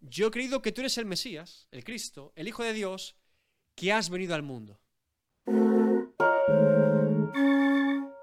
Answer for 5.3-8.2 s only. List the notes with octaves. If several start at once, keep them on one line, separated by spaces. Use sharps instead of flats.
A3 C4 F#4 A#4
F4 A#4 C#5 D#5 F#5
D#3 G#3 A3 C5
C#4 C#6 A6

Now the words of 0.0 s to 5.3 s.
Yo he creído que tú eres el Mesías, el Cristo, el Hijo de Dios, que has venido al mundo.